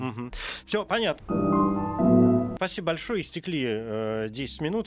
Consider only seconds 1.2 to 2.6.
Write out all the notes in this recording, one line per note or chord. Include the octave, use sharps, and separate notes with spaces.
G2 E3 G3 D#4 D#6
C6
A5
A2 F#3 B3 E5
E5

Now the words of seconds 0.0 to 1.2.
Мгм. Все, понятно.